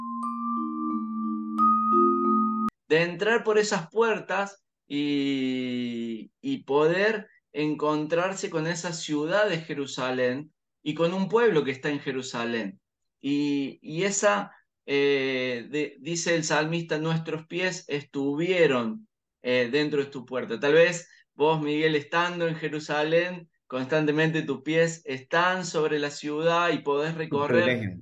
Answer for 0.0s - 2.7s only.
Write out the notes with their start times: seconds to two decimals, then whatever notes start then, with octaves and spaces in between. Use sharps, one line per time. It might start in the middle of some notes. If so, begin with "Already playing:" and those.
Already playing: A#3 C6
0.23 A#3 D6
0.57 D#4
0.90 A3
1.24 D#4
1.57 A3 D#6
1.92 C4 F4
2.25 A3